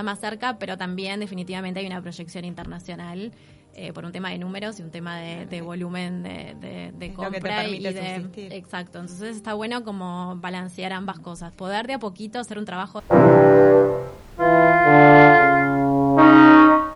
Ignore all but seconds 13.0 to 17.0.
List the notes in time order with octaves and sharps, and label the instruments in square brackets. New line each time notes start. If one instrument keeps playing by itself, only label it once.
[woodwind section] G2 [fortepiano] C3 E3 F3
[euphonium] E3 [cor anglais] F4
[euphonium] D3
C#3
[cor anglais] C#4 [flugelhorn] D#4